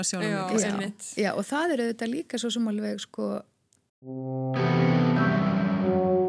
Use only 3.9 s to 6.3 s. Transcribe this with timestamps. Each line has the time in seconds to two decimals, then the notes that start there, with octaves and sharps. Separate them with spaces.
4.05 C3
4.56 E3 B3 F#4 G4 A4
5.16 F#2 G3 E5 C#6 E6 G6
5.83 F#3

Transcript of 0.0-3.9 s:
og sjónum Já. Já, einmitt. já, og það er auðvitað líka svo sem alveg sko